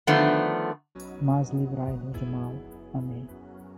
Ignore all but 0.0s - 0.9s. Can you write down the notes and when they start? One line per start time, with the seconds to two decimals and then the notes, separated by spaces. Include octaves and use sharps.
0.07 D3 D#3 F3 A3 B3